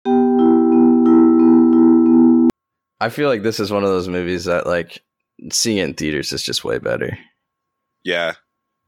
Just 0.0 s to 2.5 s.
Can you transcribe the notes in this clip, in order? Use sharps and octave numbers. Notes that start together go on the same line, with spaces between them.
B3 G4 G5
E4
B3
E4
B3
E4
B3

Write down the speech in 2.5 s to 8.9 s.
I feel like this is one of those movies that, like, seeing it in theaters is just way better. Yeah.